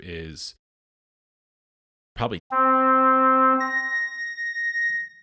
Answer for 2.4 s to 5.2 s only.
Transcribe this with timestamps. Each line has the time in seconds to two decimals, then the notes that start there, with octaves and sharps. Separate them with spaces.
2.51 C4
3.60 A#6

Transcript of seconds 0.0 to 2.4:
is probably